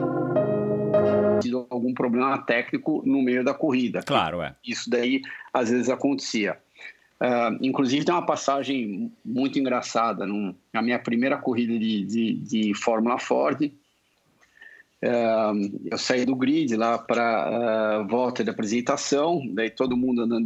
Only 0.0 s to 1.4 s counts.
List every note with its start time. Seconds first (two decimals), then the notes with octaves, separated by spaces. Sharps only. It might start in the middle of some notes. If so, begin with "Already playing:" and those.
Already playing: C3 D#3 C4 F4
0.36 C3 D#3 G#3 D#5
0.94 G#2 G#3 C4 F4 G#4 D#5
1.13 D#5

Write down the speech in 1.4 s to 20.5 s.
tido algum problema técnico no meio da corrida. Claro, é. Isso daí às vezes acontecia. Uh, inclusive tem uma passagem muito engraçada num, na minha primeira corrida de, de, de Fórmula Ford. Uh, eu saí do grid lá para uh, volta de apresentação, daí todo mundo andando